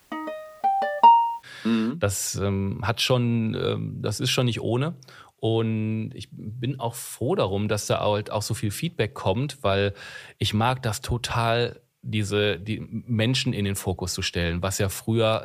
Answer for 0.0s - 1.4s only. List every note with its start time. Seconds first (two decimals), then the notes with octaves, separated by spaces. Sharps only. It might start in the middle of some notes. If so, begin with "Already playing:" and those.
0.12 D#4
0.27 D#5
0.64 G5
0.82 D5
1.03 A#5